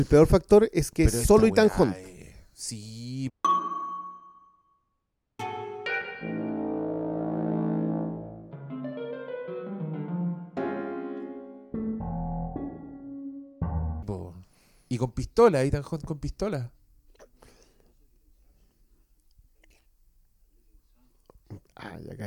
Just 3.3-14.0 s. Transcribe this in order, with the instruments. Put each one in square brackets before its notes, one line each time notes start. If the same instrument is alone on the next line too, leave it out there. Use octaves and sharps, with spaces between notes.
[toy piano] C#6
[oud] F#4 G#4 A4
[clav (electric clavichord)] A#4 [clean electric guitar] B4 G5
[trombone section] A1 [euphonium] D#4
[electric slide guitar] C#3
C4
D5
A#4
C5
B4
F#3
G3
D#3
D3
F3
[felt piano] G#3 C4 C#4 F4
[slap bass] A3
E1
C#4
D#2